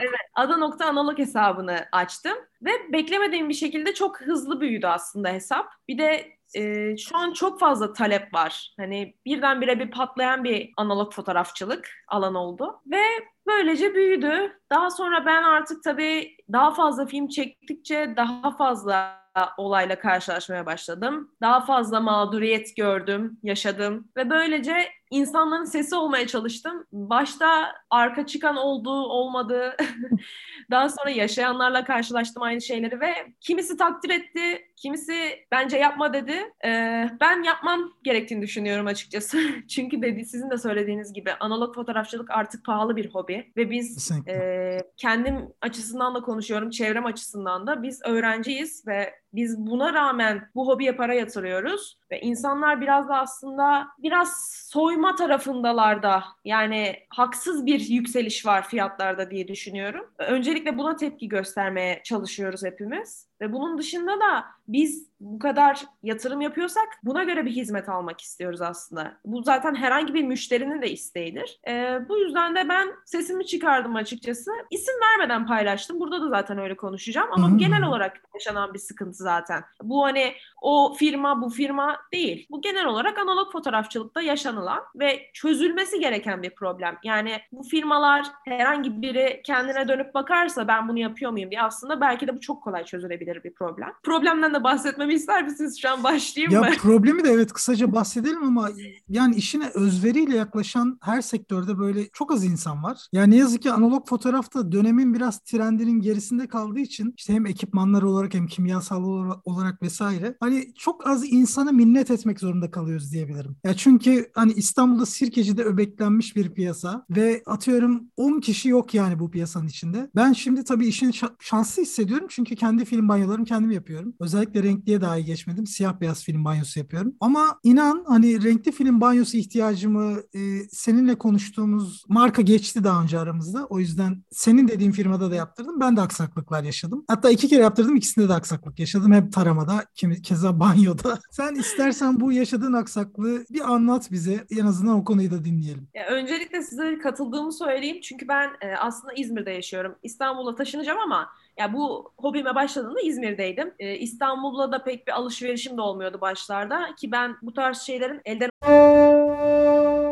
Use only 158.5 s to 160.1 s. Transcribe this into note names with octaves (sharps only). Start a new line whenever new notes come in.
D4
D4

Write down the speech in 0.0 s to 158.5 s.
Evet. Ada nokta analog hesabını açtım ve beklemediğim bir şekilde çok hızlı büyüdü aslında hesap. Bir de e, şu an çok fazla talep var. Hani birdenbire bir patlayan bir analog fotoğrafçılık alan oldu. Ve böylece büyüdü. Daha sonra ben artık tabii daha fazla film çektikçe daha fazla olayla karşılaşmaya başladım. Daha fazla mağduriyet gördüm, yaşadım ve böylece insanların sesi olmaya çalıştım. Başta arka çıkan olduğu olmadı. Daha sonra yaşayanlarla karşılaştım aynı şeyleri ve kimisi takdir etti, kimisi bence yapma dedi. Ee, ben yapmam gerektiğini düşünüyorum açıkçası. Çünkü dedi sizin de söylediğiniz gibi analog fotoğrafçılık artık pahalı bir hobi ve biz e, kendim açısından da konuşuyorum, çevrem açısından da. Biz öğrenciyiz ve biz buna rağmen bu hobiye para yatırıyoruz ve insanlar biraz da aslında biraz soyma tarafındalar da yani haksız bir yükseliş var fiyatlarda diye düşünüyorum. Öncelikle buna tepki göstermeye çalışıyoruz hepimiz. Ve bunun dışında da biz bu kadar yatırım yapıyorsak buna göre bir hizmet almak istiyoruz aslında. Bu zaten herhangi bir müşterinin de isteğidir. Ee, bu yüzden de ben sesimi çıkardım açıkçası. İsim vermeden paylaştım. Burada da zaten öyle konuşacağım ama genel olarak yaşanan bir sıkıntı zaten. Bu hani o firma bu firma değil. Bu genel olarak analog fotoğrafçılıkta yaşanılan ve çözülmesi gereken bir problem. Yani bu firmalar herhangi biri kendine dönüp bakarsa ben bunu yapıyor muyum diye aslında belki de bu çok kolay çözülebilir bir problem. Problemden de bahsetmemi ister misiniz? Şu an başlayayım ya mı? Problemi de evet kısaca bahsedelim ama yani işine özveriyle yaklaşan her sektörde böyle çok az insan var. Yani ne yazık ki analog fotoğrafta dönemin biraz trendinin gerisinde kaldığı için işte hem ekipmanlar olarak hem kimyasal olarak vesaire hani çok az insana minnet etmek zorunda kalıyoruz diyebilirim. Ya çünkü hani İstanbul'da Sirkeci'de öbeklenmiş bir piyasa ve atıyorum 10 kişi yok yani bu piyasanın içinde. Ben şimdi tabii işin şanslı hissediyorum çünkü kendi film banyolarımı kendim yapıyorum. Özellikle renkliye dahi geçmedim. Siyah beyaz film banyosu yapıyorum. Ama inan hani renkli film banyosu ihtiyacımı e, seninle konuştuğumuz marka geçti daha önce aramızda. O yüzden senin dediğin firmada da yaptırdım. Ben de aksaklıklar yaşadım. Hatta iki kere yaptırdım. ikisinde de aksaklık yaşadım. Hem taramada, keza banyoda. Sen istersen bu yaşadığın aksaklığı bir anlat bize. En azından o konuyu da dinleyelim. Ya öncelikle size katıldığımı söyleyeyim. Çünkü ben e, aslında İzmir'de yaşıyorum. İstanbul'a taşınacağım ama ya bu hobime başladığımda İzmir'deydim. Ee, İstanbul'da da pek bir alışverişim de olmuyordu başlarda ki ben bu tarz şeylerin elden